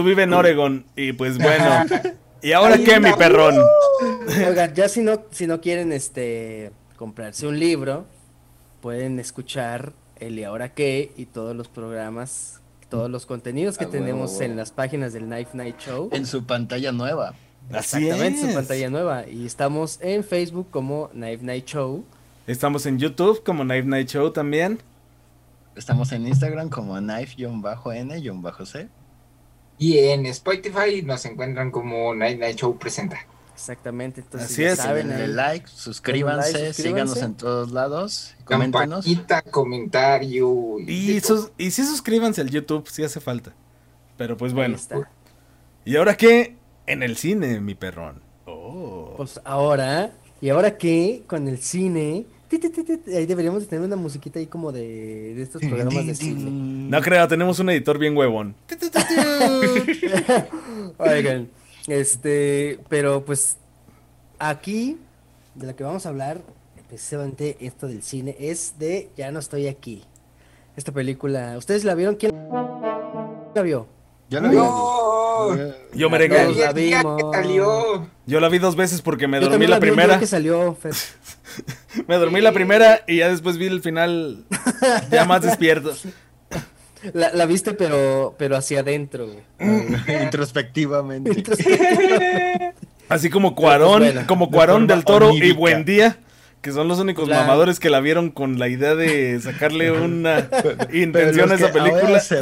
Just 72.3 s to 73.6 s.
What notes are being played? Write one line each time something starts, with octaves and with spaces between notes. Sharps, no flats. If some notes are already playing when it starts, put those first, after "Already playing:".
Already playing: D#3
D#3 B3
A3 D#4
D#3 A3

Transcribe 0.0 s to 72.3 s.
vive en Oregon. Y pues bueno. ¿Y ahora qué, mi perrón? Oigan, ya si no, si no quieren este comprarse un libro, pueden escuchar el y ahora qué y todos los programas, todos los contenidos que Ah, tenemos en las páginas del Knife Night Show. En su pantalla nueva. Así Exactamente, es. su pantalla nueva. Y estamos en Facebook como Knife Night Show. Estamos en YouTube como Knife Night Show también. Estamos en Instagram como knife-n-c. Y en Spotify nos encuentran como Night Night Show Presenta. Exactamente, entonces Así es. saben Denle like, suscríbanse, Denle like, síganos suscríbanse. en todos lados, coméntenos. Campanita, comentario. Y, todo. sus- y sí suscríbanse al YouTube, si hace falta. Pero pues bueno. ¿Y ahora qué? En el cine, mi perrón. Oh. Pues ahora, y ahora que con el cine, ti, ti, ti, ti, ahí deberíamos de tener una musiquita ahí como de, de estos programas de cine. No creo, tenemos un editor bien huevón. Oigan, este, pero pues aquí de lo que vamos a hablar, precisamente esto del cine, es de Ya no estoy aquí. Esta película, ¿ustedes la vieron? ¿Quién